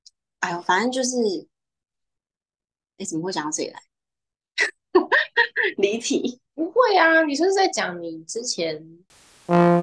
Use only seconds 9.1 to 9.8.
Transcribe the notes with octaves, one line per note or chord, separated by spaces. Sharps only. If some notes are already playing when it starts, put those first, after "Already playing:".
F3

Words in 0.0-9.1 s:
哎呦，反正就是，哎，怎么会讲到这里来？离题？不会啊，你就是在讲你之前。